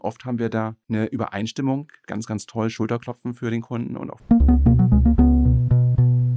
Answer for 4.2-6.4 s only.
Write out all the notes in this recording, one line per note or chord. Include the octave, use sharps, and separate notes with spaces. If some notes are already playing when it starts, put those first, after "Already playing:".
A#3
C#2
B3
B2 A#3
F#3
C#2 G#3
A#3
C#2 B3
B2
B2
B2